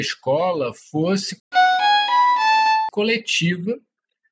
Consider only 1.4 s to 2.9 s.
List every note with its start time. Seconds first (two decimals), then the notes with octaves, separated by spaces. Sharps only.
1.53 F#5
1.81 G#5
2.10 B5
2.38 A5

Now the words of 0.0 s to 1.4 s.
escola fosse